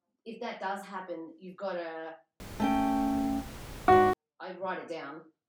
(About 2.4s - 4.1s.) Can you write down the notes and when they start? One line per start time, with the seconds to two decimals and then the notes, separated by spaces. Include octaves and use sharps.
2.60 A3 C#4 G5
3.88 G#2 D4 F#4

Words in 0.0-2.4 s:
if that does happen, you've got to